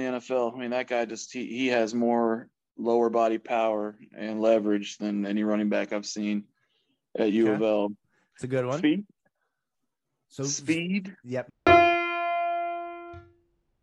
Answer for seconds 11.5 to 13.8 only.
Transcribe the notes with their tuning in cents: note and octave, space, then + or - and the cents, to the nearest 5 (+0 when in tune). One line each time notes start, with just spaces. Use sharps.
F4 -25